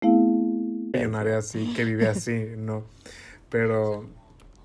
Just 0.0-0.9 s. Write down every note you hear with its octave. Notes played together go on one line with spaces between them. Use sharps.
A3 B3 C4 E4 G#4 F5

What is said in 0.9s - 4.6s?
millonaria así, que vive así, ¿no? Pero,